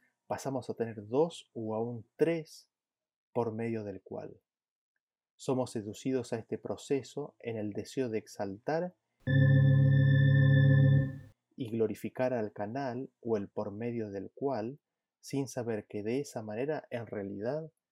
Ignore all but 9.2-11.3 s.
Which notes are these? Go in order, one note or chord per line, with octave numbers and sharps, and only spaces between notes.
G#2 C#3 C4 A6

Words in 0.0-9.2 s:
pasamos a tener dos o aún tres por medio del cual. Somos seducidos a este proceso en el deseo de exaltar